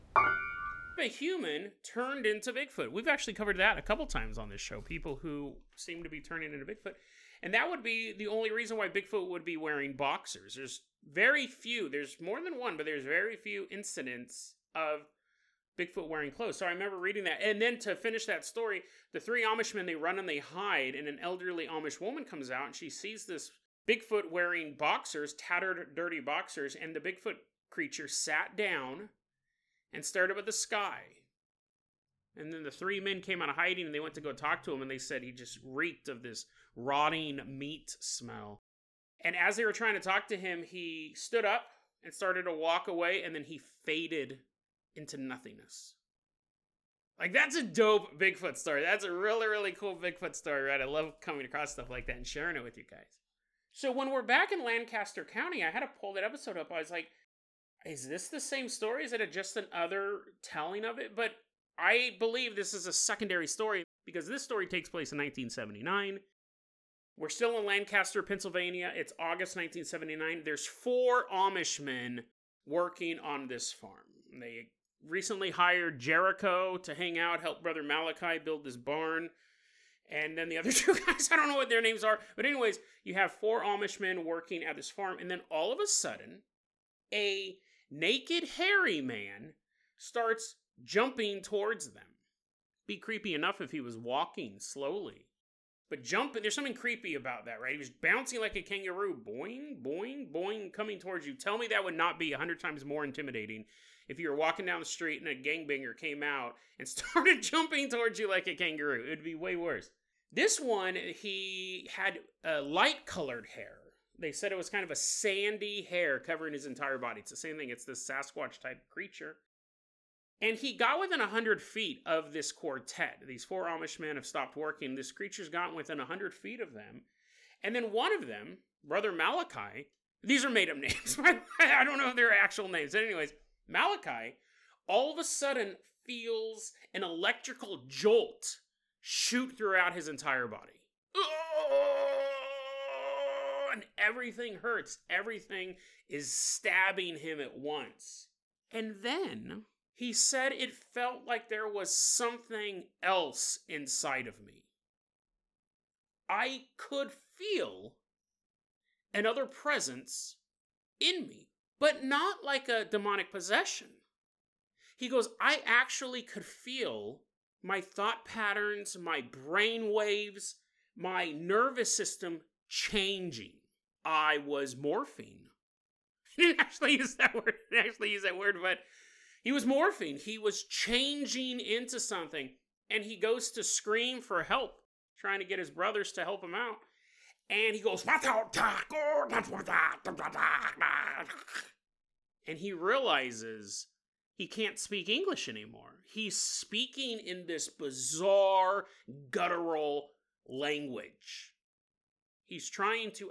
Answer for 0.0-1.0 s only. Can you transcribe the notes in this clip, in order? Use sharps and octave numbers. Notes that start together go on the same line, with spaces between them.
D6 F6 F#6 C7 C#7